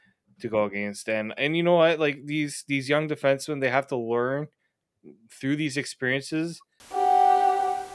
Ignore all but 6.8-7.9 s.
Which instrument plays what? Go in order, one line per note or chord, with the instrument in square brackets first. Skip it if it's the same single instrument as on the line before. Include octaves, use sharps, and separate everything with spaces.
[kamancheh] G4 F#5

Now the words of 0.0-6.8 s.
to go against. And and you know what? Like these these young defensemen, they have to learn through these experiences.